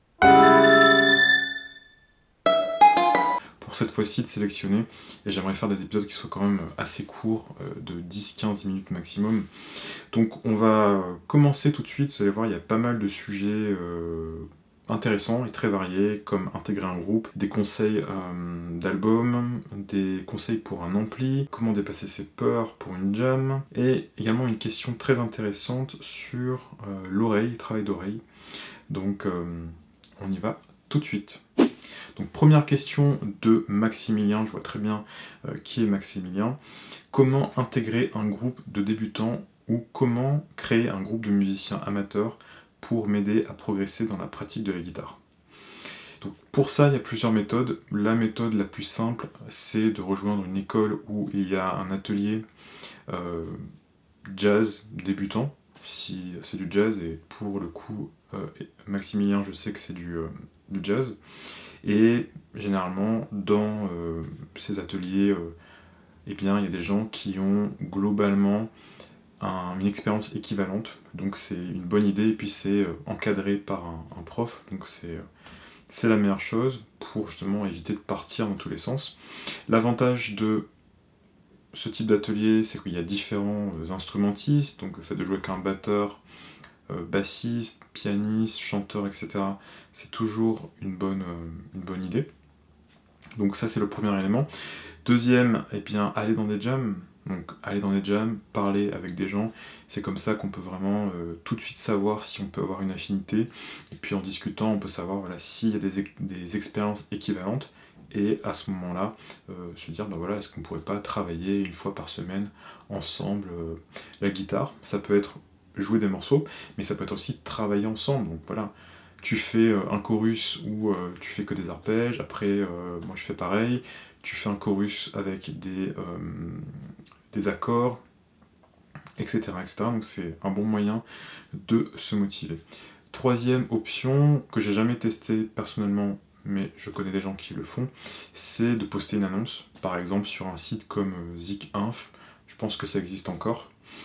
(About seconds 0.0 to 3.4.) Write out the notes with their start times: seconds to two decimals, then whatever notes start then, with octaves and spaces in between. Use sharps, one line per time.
0.22 C#3 G3 G#3 E4 F#5 A6
2.46 E5
2.81 G#4
2.97 F4
3.15 B5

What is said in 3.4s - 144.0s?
pour cette fois-ci de sélectionner et j'aimerais faire des épisodes qui soient quand même assez courts de 10-15 minutes maximum. Donc on va commencer tout de suite, vous allez voir il y a pas mal de sujets intéressant et très varié, comme intégrer un groupe, des conseils euh, d'albums, des conseils pour un ampli, comment dépasser ses peurs pour une jam, et également une question très intéressante sur euh, l'oreille, travail d'oreille. Donc euh, on y va tout de suite. Donc première question de Maximilien, je vois très bien qui est Maximilien. Comment intégrer un groupe de débutants ou comment créer un groupe de musiciens amateurs pour m'aider à progresser dans la pratique de la guitare. Pour ça, il y a plusieurs méthodes. La méthode la plus simple, c'est de rejoindre une école où il y a un atelier euh, jazz débutant, si c'est du jazz, et pour le coup, euh, Maximilien, je sais que c'est du, euh, jazz. Et généralement, dans ces ateliers, eh il y a des gens qui ont globalement une expérience équivalente. Donc c'est une bonne idée et puis c'est euh, encadré par un, prof. Donc c'est euh, c'est la meilleure chose pour justement éviter de partir dans tous les sens. L'avantage de ce type d'atelier, c'est qu'il y a différents euh, instrumentistes, donc le fait de jouer avec un batteur, bassiste, pianiste, chanteur, etc., c'est toujours une bonne, idée. Donc ça c'est le premier élément. Deuxième, et eh bien, aller dans des jams. Donc aller dans des jams, parler avec des gens, c'est comme ça qu'on peut vraiment euh, tout de suite savoir si on peut avoir une affinité. Et puis en discutant, on peut savoir voilà, s'il y a des, expériences équivalentes. Et à ce moment-là, euh, se dire, bah voilà, est-ce qu'on pourrait pas travailler une fois par semaine ensemble euh, la guitare? Ça peut être jouer des morceaux, mais ça peut être aussi travailler ensemble. Donc voilà, tu fais un chorus où tu fais que des arpèges, après moi je fais pareil, tu fais un chorus avec des, des accords, etc. Donc c'est un bon moyen de se motiver. Troisième option que j'ai jamais testé personnellement, mais je connais des gens qui le font, c'est de poster une annonce, par exemple sur un site comme euh, ZikInf, je pense que ça existe encore,